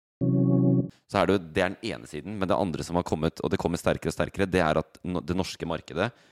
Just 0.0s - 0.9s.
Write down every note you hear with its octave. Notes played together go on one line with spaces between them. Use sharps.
C3 E3 F#3 C#4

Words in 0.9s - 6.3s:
så er det jo det er den ene siden. Men det andre som har kommet, og det kommer sterkere og sterkere, det er at det norske markedet